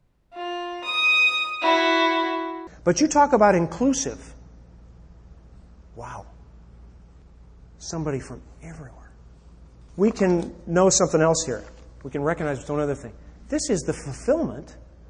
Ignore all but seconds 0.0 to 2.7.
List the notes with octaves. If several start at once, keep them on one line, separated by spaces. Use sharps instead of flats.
F4
D#6
E4 F#4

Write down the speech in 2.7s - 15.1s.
But you talk about inclusive. Wow. Somebody from everywhere. We can know something else here. We can recognize one other thing. This is the fulfillment